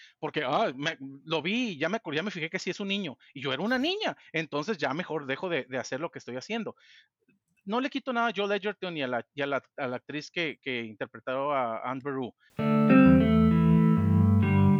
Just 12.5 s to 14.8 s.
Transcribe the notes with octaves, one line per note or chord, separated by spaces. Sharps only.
D3 A3 D4
G3 C4
E2
A3
E3
G2
D3 G3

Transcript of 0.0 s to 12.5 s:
Porque ah, me, lo vi y ya me, ya me fijé que sí es un niño y yo era una niña, entonces ya mejor dejo de, hacer lo que estoy haciendo. No le quito nada a Joe Ledgerton y a la, y a la, la actriz que, que interpretó a Anne.